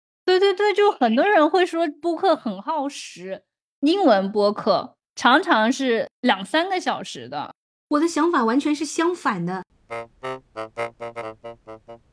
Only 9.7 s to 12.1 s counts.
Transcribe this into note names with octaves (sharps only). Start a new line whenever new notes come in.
A#2
C3
A2
A#2
A#2
A#2
A2
A#2
A2
A#2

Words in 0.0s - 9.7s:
对对对，就很多人会说播客很耗时，英文播客。常常是两三个小时的，我的想法完全是相反的。